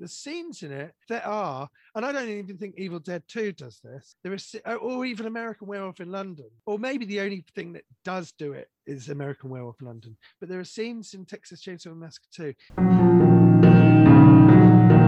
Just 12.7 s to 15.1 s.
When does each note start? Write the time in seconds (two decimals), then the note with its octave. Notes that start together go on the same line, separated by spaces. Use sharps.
12.78 A#2 F3 F#3 A#3 C#4
12.99 F3
13.20 A#2 D#3 F3 A#3 C#4
13.63 A#2 D#3 F3 G#3 C#4
14.05 A#2 C#3 F3 G#3 C#4
14.48 A#2 F3 F#3 A#3 D#4
14.90 A#2 D#3 F3 A#3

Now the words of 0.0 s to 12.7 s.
The scenes in it that are, and I don't even think Evil Dead 2 does this. There is, or even American Werewolf in London, or maybe the only thing that does do it is American Werewolf in London. But there are scenes in Texas Chainsaw Massacre 2